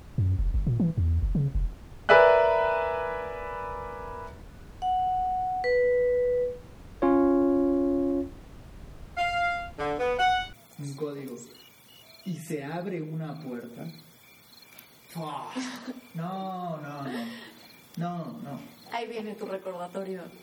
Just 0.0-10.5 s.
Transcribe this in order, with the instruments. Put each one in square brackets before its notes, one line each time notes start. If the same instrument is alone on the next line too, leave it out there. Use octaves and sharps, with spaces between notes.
[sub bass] F#2
F1
G1
A#2
E3
E2
F#1
C#3
F1
[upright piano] A#4 B4 D5 E5 G#5 F#6
[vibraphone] F#5
B4
[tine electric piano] C#4 F4 C#5
[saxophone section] F5
D3
B3
F#5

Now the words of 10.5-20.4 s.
un código y se abre una puerta. No, no, no. No, no. Ahí viene tu recordatorio